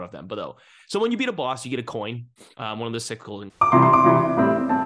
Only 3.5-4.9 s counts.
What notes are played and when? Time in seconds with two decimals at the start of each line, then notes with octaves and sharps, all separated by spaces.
3.61 D6
3.72 C3 E3 G3 C6
3.82 C6
3.93 D6
4.04 C3 E3 G3
4.37 A2 G3 C4
4.69 C4 A5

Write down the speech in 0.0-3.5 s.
of them, but though. So when you beat a boss, you get a coin, um, one of the six golden